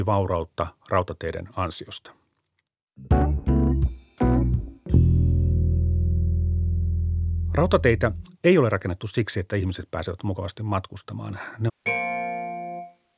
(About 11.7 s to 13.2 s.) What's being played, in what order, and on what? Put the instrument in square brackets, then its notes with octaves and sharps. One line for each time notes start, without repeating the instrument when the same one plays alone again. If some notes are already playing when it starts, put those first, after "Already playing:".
[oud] F3 A#3 C4 [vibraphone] F5 [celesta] C#7 D7